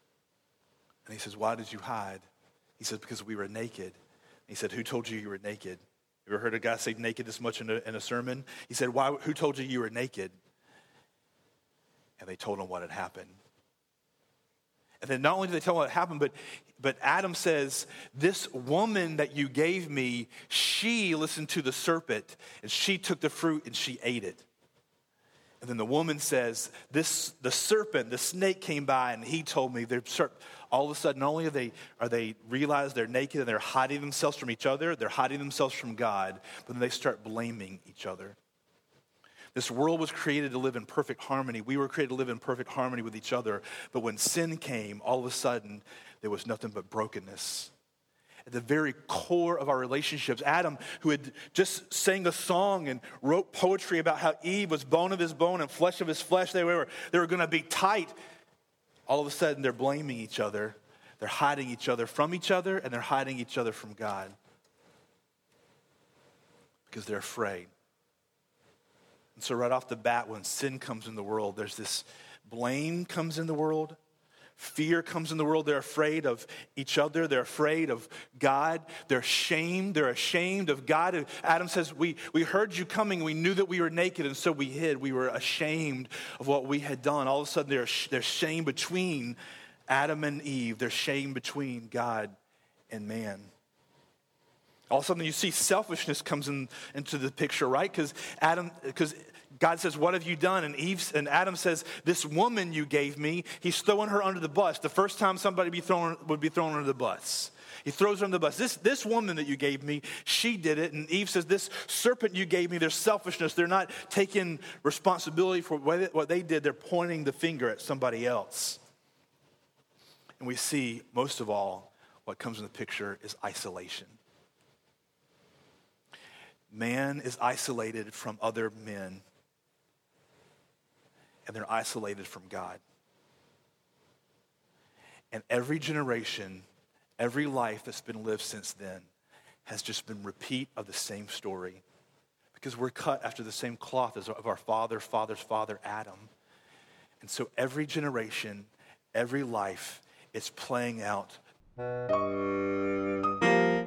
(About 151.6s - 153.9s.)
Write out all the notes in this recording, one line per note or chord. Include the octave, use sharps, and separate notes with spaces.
B2
G2 D#5 C#6
D#6
F3 G3 A#3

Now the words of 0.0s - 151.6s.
And he says, why did you hide? He says, because we were naked. He said, who told you you were naked? You ever heard a guy say naked this much in a, in a sermon? He said, why, who told you you were naked? And they told him what had happened. And then not only do they tell him what happened, but, but Adam says, This woman that you gave me, she listened to the serpent, and she took the fruit and she ate it. And then the woman says, this, the serpent, the snake came by and he told me, they're, all of a sudden, not only are they, are they realize they're naked and they're hiding themselves from each other, they're hiding themselves from God, but then they start blaming each other. This world was created to live in perfect harmony. We were created to live in perfect harmony with each other. But when sin came, all of a sudden, there was nothing but brokenness. At the very core of our relationships, Adam, who had just sang a song and wrote poetry about how Eve was bone of his bone and flesh of his flesh, they were, they were going to be tight. All of a sudden, they're blaming each other. They're hiding each other from each other, and they're hiding each other from God because they're afraid. And so, right off the bat, when sin comes in the world, there's this blame comes in the world. Fear comes in the world. They're afraid of each other. They're afraid of God. They're ashamed. They're ashamed of God. Adam says, we, we heard you coming. We knew that we were naked, and so we hid. We were ashamed of what we had done. All of a sudden, there's, there's shame between Adam and Eve. There's shame between God and man. All of a sudden, you see selfishness comes in, into the picture, right? Because Adam, because God says, "What have you done?" And Eve and Adam says, "This woman you gave me." He's throwing her under the bus. The first time somebody be thrown, would be thrown under the bus. He throws her under the bus. This, this woman that you gave me, she did it. And Eve says, This serpent you gave me, there's selfishness. They're not taking responsibility for what they did, they're pointing the finger at somebody else. And we see, most of all, what comes in the picture is isolation man is isolated from other men, and they're isolated from God. And every generation, every life that's been lived since then has just been repeat of the same story because we're cut after the same cloth as of our father, father's father, Adam. And so every generation, every life is playing out